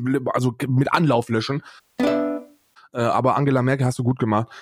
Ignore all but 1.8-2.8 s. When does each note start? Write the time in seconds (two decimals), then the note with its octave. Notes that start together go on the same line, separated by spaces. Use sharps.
2.00 B3
2.03 D4
2.07 E5